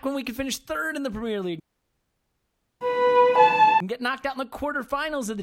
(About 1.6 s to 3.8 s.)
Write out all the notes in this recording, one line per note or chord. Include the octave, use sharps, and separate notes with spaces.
B4
A5